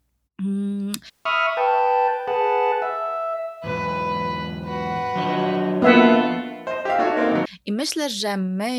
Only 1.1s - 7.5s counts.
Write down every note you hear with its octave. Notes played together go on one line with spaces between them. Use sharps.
E5 B5 C#6 D#6 F6
B4 G5 A5
G#4 B4 F#5 A5
E5
E2 G#2 B4
F#4 B4
F3 F#3 D4 D#5
A#3 B3 F4 A4 E5 F#5
C5 D#5
G4 E5 F5
A3 D#4 F#4 C#5
A#3 C4 D#4
G#1 F#3